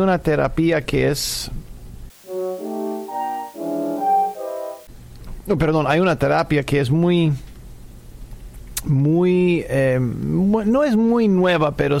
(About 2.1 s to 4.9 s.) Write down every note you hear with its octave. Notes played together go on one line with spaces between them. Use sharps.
F#3
A3 D#4 G4
A#2 D4 G5 A#5
E3 F3 G#3 C#4 D4 E4
C2 F#3 G#4 G5
E4 G4 B4 C5 D#5